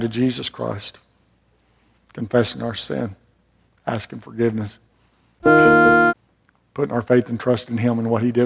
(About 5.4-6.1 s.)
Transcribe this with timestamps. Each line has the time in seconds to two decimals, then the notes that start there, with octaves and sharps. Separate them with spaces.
5.45 D#3 F4
5.65 A#3
5.85 A#3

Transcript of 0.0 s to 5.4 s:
to Jesus Christ, confessing our sin, asking forgiveness